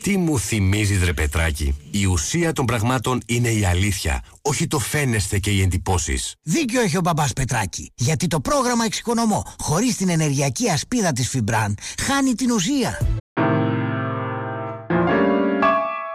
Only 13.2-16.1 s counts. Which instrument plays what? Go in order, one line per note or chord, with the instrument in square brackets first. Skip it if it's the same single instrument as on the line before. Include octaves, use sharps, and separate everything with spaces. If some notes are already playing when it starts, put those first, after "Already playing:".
[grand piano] A2 C3 D#3
E2 A#2 E3 F3
G3 A3 A#3 C#4 D4 F5
E5 G#5 C#6 D6 G#6 E7